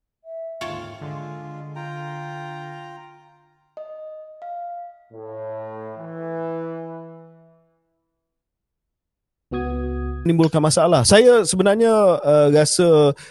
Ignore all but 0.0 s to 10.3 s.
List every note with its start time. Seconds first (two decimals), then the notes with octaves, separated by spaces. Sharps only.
0.24 E5
0.61 D#2 G#2 D3 F4 C#5 G5 A5
1.01 D3 G#3 F4
1.76 F4 G5 A#5
3.77 D#5
4.42 F5
5.13 A2
5.97 E3
9.51 C#2 B3 F#4 D#6 G#6